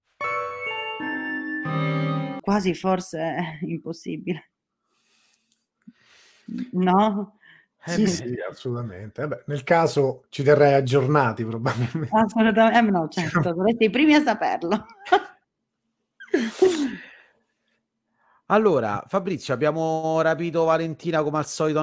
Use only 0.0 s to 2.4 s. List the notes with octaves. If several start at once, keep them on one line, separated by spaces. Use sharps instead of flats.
B4 D5 C#6 E6 C#7
A4 A5 F7
C4 D#4 A6
D#3 G3 C4 C#4 D#6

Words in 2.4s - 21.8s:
quasi forse impossibile. No? Eh sì, sì, assolutamente. Vabbè, nel caso ci terrei aggiornati probabilmente. Assolutamente, eh, no, certo, dovreste i primi a saperlo. Allora, Fabrizio, abbiamo rapito Valentina come al solito